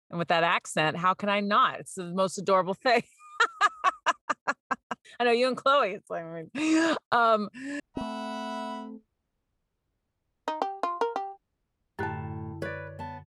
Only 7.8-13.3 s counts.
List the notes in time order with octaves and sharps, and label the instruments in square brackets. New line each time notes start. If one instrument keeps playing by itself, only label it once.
[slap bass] A3 C4 [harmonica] E5 F#5 B5
[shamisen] D#4
G4
F4
A#4
G4
[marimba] F#2 D3 [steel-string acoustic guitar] A2 [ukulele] G4 A5
[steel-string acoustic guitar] B4 [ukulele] C#5 D5
[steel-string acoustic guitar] B3 A5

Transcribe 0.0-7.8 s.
And with that accent, how can I not? It's the most adorable thing. I know you and Chloe. It's like, um,